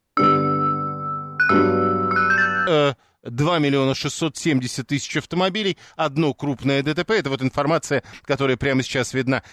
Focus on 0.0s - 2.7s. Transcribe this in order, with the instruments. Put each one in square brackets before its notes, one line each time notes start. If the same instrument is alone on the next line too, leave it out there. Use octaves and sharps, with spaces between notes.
[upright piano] G2 D3 G3 B3 D4 [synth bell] E6
[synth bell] F#6
[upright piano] G2 F#3 B3 D4 [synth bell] E6
[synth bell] E6
F#6
G6
A6